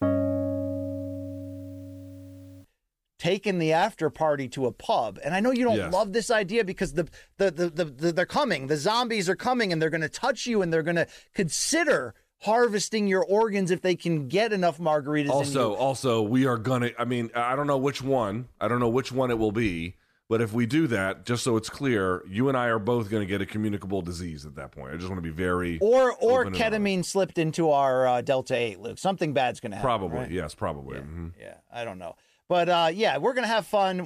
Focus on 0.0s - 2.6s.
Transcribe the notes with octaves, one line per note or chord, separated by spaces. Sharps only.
G2 C#4 C#5 D#5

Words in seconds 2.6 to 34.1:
taking the after party to a pub, and I know you don't Yes. love this idea because the the, the the the they're coming. The zombies are coming, and they're going to touch you, and they're going to consider. Harvesting your organs if they can get enough margaritas. Also, also, we are gonna. I mean, I don't know which one. I don't know which one it will be. But if we do that, just so it's clear, you and I are both going to get a communicable disease at that point. I just want to be very Or or Open it up. ketamine slipped into our uh, Delta Eight, Luke. Something bad's gonna happen. probably right? yes, probably. Mhm. Yeah, I don't know, but uh, yeah, we're gonna have fun.